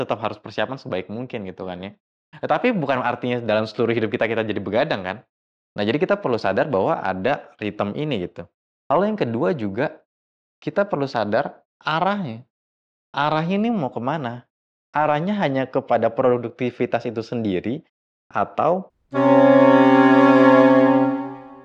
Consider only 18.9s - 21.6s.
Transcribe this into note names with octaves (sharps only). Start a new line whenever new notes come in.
C3 C#4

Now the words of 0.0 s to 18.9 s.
tetap harus persiapan sebaik mungkin gitu kan ya. Tetapi bukan artinya dalam seluruh hidup kita kita jadi begadang kan. Nah jadi kita perlu sadar bahwa ada ritme ini gitu. Lalu yang kedua juga kita perlu sadar arahnya. Arahnya ini mau ke mana? Arahnya hanya kepada produktivitas itu sendiri atau